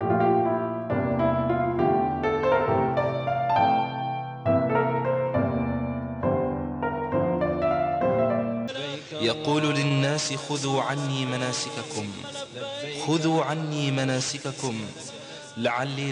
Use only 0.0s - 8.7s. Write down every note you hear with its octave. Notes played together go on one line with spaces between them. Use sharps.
A#2 F3 A3 G4
F4
G4
E4
E2 C3 G3 A#3 D4
E4
F4
E2 D3 A3 G4
A4
C5
A#4
A4
C3 E3 A3 G4
D5
F5
A5
C3 E3 A3 G5
C3 E3 A#3 E5
A4
A#4
C5
E2 C3 G3 A#3 D5
E2 D3 G3 C5
A#4
E2 D3 F3 C5
D5
E5
F5
A#2 G3 A#3 C5
E5
D5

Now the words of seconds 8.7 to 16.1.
يقول للناس خذوا عني مناسككم خذوا عني مناسككم لعلي